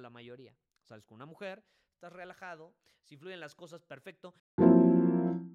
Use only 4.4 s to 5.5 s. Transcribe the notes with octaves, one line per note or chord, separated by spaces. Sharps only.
F3 F#3 A#3 C4 E4